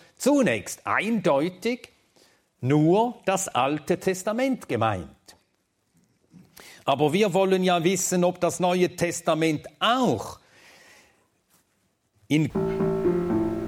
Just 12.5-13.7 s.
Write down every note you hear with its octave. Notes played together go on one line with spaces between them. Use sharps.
A1
A1
F3
A2